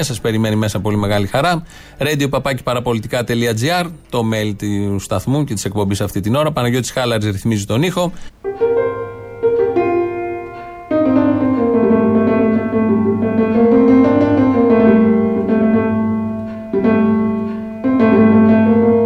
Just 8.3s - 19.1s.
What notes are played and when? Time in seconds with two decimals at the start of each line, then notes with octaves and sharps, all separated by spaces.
8.44 G4
8.60 A#4
8.77 C5
9.43 A#4
9.59 G4
9.76 F4
10.91 D#4
11.05 C4
11.16 D4
11.41 C4
11.57 A#3
11.74 A3
11.83 G3
11.90 A3
12.02 G3
12.15 A3
12.27 A3
12.39 A3
12.56 A3
12.73 A3
12.89 G3
13.05 G3
13.22 A3
13.38 A3
13.55 A#3
13.71 C4
13.88 C4
14.04 D4
14.21 D4
14.37 C4
14.54 A#3
14.70 A3
14.80 A3
14.87 G3
15.36 G3
15.48 A3
15.61 A3
15.73 A3
16.73 G3
16.84 A3
17.84 C4
17.99 A3
18.12 G3
18.16 A3
18.32 A3
18.49 A3
18.66 A#3
18.82 A#3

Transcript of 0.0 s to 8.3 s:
Σας περιμένει μέσα πολύ μεγάλη χαρά. Radio papakiparapolitica.gr, το mail του σταθμού και της εκπομπής αυτή την ώρα. Παναγιώτης Χάλαρης ρυθμίζει τον ήχο.